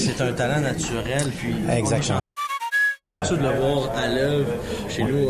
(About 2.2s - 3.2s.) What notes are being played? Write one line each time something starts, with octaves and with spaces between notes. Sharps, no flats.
D6
C#6
A#5
G#6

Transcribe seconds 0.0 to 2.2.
un talent naturel. Puis on est Exactement.